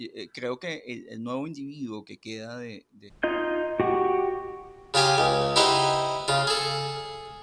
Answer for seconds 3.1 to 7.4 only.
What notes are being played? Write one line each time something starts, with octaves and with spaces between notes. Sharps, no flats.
D#4 F4 D#5 G6
F#4 G4 F#5 C#6
C#3 F4 G4 G#5 D6
C#2
D#4 E4 G4 C5 D#5 F#5
C#3 F4
G#4 A4